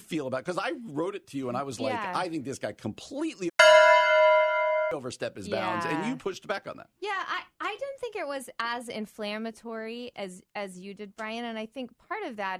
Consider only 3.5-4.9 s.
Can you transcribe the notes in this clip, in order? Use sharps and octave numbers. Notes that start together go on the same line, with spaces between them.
D#5 E5 B5 F6 F#6 C7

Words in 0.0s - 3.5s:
feel about? Because I wrote it to you, and I was like, Yeah. I think this guy completely